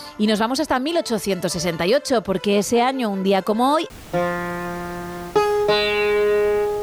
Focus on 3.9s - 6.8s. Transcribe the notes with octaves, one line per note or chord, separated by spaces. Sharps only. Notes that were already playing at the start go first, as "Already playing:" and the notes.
F3
G#4
G#3